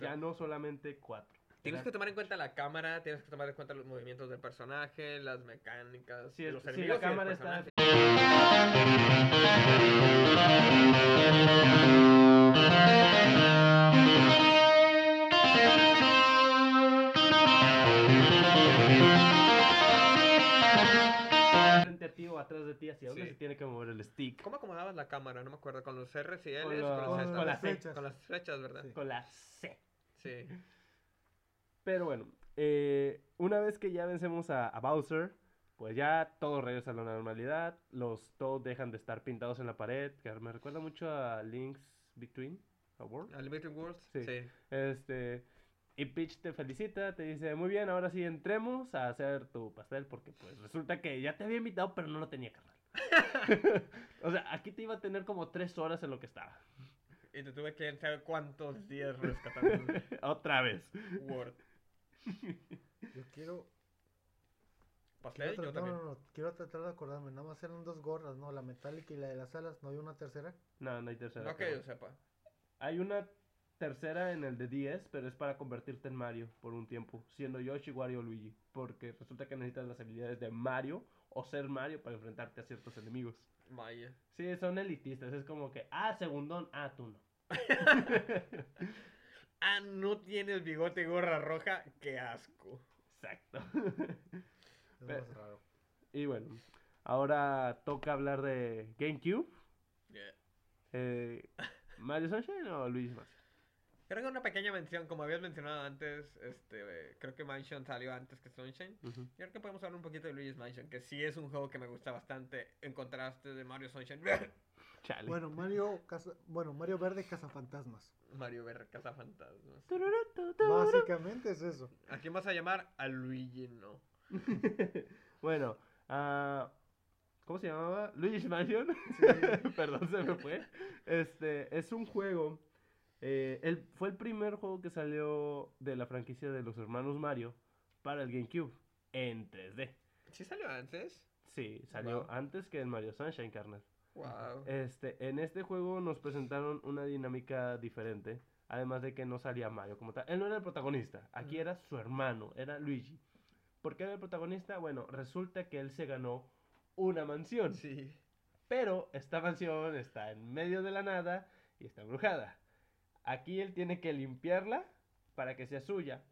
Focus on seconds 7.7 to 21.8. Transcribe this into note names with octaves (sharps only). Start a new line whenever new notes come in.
D#3
A#2
C4
D#4
F4
G#3
C3
C3
A#2
C3
D#3
G#3
A#2
C3
A#2
C3
D#3
F3
D#3
A#2
C3
C3
D#3
D#3
D#3
C3
D#3
C3
D#3
F3
A#3
F3
G#3
C3
D#3
C3
D#3
C3
D#4
D#4
F4
C4
A#3
D#4
D#4
D#4
C4
D#4
D#4
C4
C3
A#2
C3
D#3
F3
F3
D#3
C3
A#2
C3
F3
C4
D#4
A#3
C4
F4
D#4
A#3
C4
D#4
C4
A#3
G#3
A#3
D#4
F3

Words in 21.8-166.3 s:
frente a ti o atrás de ti, hacia dónde Sí. se tiene que mover el stick. ¿Cómo acomodabas la cámara? No me acuerdo, con los R's y L's, Con con, los- las con Z? con las flechas. Con las flechas, ¿verdad? Sí. Con la C. Sí. Pero bueno, eh, una vez que ya vencemos a, a Bowser, pues ya todo regresa a la normalidad. Los Toad dejan de estar pintados en la pared, que me recuerda mucho a Link's Between a World. ¿Al Between Worlds? Sí. Sí. Este, Y Peach te felicita, te dice, muy bien, ahora sí entremos a hacer tu pastel, porque pues resulta que ya te había invitado, pero no lo tenía, carnal. o sea, aquí te iba a tener como tres horas en lo que estaba. Y te tuve que saber cuántos días rescatando Otra vez. Word. Yo quiero. ¿Pastel? quiero Yo no, no, no, quiero tratar de acordarme. Nada más eran dos gorras, ¿no? La metálica y la de las alas. ¿No hay una tercera? No, no hay tercera. No que yo sepa. Hay una tercera en el de 10, pero es para convertirte en Mario por un tiempo, siendo Yoshi, Wario o Luigi. Porque resulta que necesitas las habilidades de Mario o ser Mario para enfrentarte a ciertos enemigos. Vaya. Sí, son elitistas. Es como que, ah, segundón, ah, tú no. Ah, no tienes bigote y gorra roja. Qué asco. Exacto. Es Pero- más raro. y bueno, ahora toca hablar de GameCube. Yeah. Eh, ¿Mario Sunshine o Luigi Mansion? Creo que una pequeña mención, como habías mencionado antes, este, eh, creo que Mansion salió antes que Sunshine. Ujú. Yo creo que podemos hablar un poquito de Luigi's Mansion, que sí es un juego que me gusta bastante en contraste de Mario Sunshine. Chale. Bueno, Mario, casa... bueno, Mario Verde Cazafantasmas. Mario Verde Casa Fantasmas. Básicamente es eso. ¿A quién vas a llamar? A Luigi, no. Bueno, ah, ¿cómo se llamaba? Luigi's Mansion. Perdón, se me fue. Este, es un juego. eh, el, fue el primer juego que salió de la franquicia de los hermanos Mario para el GameCube en 3D. ¿Sí salió antes? Sí, salió Wow. antes que el Mario Sunshine, carnal. Wow. Este, en este juego nos presentaron una dinámica diferente. Además de que no salía Mario como tal. Él no era el protagonista. Aquí era su hermano, era Luigi. ¿Por qué era el protagonista? Bueno, resulta que él se ganó una mansión. Sí. Pero esta mansión está en medio de la nada y está embrujada. Aquí él tiene que limpiarla para que sea suya.